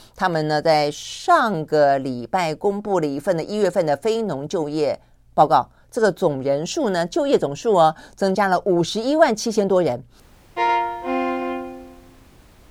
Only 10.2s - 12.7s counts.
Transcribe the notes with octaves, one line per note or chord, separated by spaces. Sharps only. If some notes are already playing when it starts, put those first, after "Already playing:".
F4 A#4
C4 F4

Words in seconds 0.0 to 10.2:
他们呢在上个礼拜公布了一份的一月份的非农就业报告。这个总人数呢，就业总数哦，增加了五十一万七千多人。